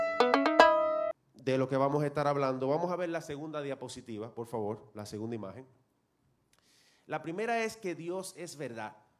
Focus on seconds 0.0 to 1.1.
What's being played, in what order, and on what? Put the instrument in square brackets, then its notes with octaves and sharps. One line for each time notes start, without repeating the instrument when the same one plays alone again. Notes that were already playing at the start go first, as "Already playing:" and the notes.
Already playing: [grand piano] E5
[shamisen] B3
C#4
D#4
[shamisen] E4 [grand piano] D#5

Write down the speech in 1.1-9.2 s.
de lo que vamos a estar hablando. Vamos a ver la segunda diapositiva, por favor, la segunda imagen. La primera es que Dios es verdad.